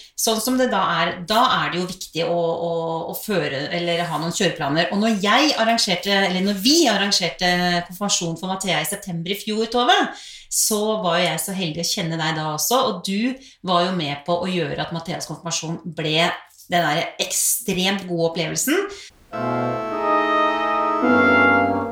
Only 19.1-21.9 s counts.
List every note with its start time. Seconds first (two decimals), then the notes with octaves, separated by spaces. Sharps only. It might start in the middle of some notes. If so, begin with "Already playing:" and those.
19.33 B2 A3 E4 C5 E5 F5
19.91 D#4 G#4 D#5
21.02 G2 A#3 B3 C#4 F5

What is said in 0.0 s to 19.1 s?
Sånn som det da er, da er det jo viktig å, å, å føre, ha noen kjøreplaner. Og når når vi arrangerte konfirmasjon for Mathea i september i fjor, Tove, så var jo jeg så heldig å kjenne deg da også, og du var jo med på å gjøre at Matheas konfirmasjon ble den der ekstremt gode opplevelsen.